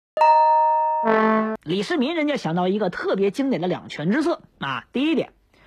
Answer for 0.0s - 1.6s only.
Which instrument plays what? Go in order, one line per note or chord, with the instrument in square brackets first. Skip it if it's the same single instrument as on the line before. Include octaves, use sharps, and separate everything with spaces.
[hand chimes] D#5 A#5
[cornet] A3